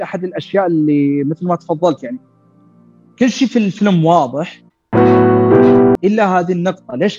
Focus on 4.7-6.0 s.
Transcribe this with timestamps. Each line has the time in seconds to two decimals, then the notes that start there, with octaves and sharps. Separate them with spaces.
4.93 A2 F#3 B3 F#4
5.50 B2 G3 B3 E4 G4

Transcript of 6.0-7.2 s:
إلا هذه النقطة ليش